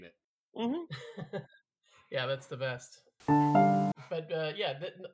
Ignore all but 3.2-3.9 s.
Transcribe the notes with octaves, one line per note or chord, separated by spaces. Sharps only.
D3 A5
G3 F5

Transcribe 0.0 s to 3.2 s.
it. mm-hmm. yeah, that's the best.